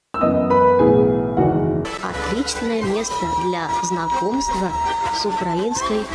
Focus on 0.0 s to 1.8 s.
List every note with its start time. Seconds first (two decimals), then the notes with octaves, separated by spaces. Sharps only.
0.14 E6
0.21 F#2 E3 B3 D#5 D#6
0.50 B4 B5
0.79 B1 A2 E3 B3 G#4 G#5
1.37 F#1 E2 D#3 G#3 F#4 F#5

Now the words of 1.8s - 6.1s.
отличное место для знакомства с украинской